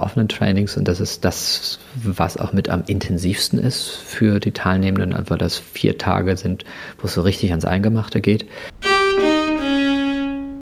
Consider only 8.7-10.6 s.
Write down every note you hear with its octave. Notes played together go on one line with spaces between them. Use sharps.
G4
D#4
C#4